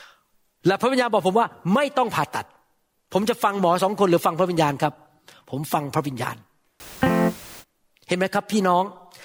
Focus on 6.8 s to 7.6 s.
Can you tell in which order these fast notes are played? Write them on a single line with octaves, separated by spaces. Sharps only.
C4 F3 A3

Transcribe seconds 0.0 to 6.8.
และพระวิญญาณบอกผมว่า ไม่ต้องผ่าตัดผมจะฟังหมอสองคนหรือฟังพระวิญญาณครับผมฟังพระวิญญาณ